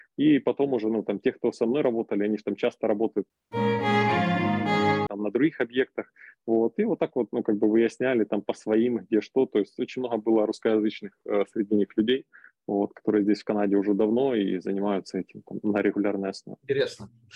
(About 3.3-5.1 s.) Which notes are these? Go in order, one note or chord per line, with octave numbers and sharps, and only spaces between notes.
A#2 G#3 C#4 A#4
A#2 G#3 C#4 G#4
G#2 F3 C#4 F4
G#2 D#3 A#3
G#2 D#3 C#4 G#4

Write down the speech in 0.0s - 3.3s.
И потом уже, ну, там, те, кто со мной работали, они же там часто работают